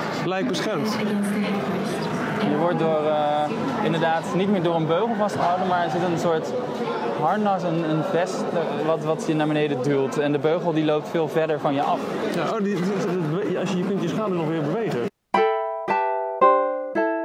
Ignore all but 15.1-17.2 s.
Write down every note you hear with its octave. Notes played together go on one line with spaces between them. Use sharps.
A4 E5 G5 B5
G4 B4 E5 A5
D4 G4 C5
E4 A4 E5 A5